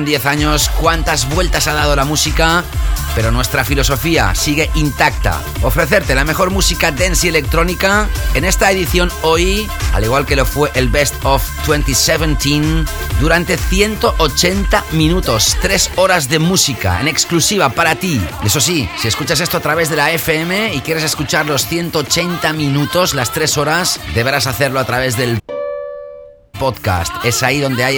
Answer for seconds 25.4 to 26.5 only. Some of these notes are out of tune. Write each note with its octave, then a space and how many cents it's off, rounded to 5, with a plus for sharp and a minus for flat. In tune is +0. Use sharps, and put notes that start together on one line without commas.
B4 +25 D5 -30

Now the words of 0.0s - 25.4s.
10 años? ¿Cuántas vueltas ha dado la música? Pero nuestra filosofía sigue intacta. Ofrecerte la mejor música dance y electrónica en esta edición hoy, al igual que lo fue el Best of 2017, durante 180 minutos, 3 horas de música en exclusiva para ti. Eso sí, si escuchas esto a través de la FM y quieres escuchar los 180 minutos, las 3 horas, deberás hacerlo a través del